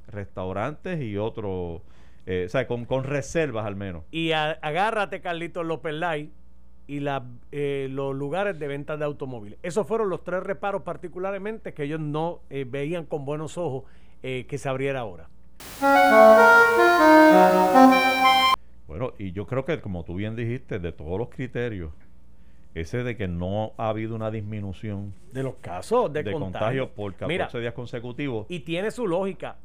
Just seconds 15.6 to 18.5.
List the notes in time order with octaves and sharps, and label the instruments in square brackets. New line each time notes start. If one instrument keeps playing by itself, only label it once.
[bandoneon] C#4
F#5
A3
A#4
F4
D#4
F#3
F#3
C4
G5
C6